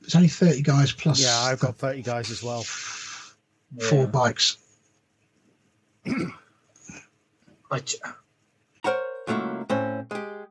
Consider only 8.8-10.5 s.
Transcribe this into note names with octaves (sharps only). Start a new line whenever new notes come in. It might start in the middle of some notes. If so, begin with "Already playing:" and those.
A#4 C5 C#5 F#5 A#5
C#2 F#3 A3 A#3 E4
A2 C4 C#4
G#3 G4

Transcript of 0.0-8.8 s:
It's only thirty guys plus Yeah, I've got 30 guys as well. Four bikes. I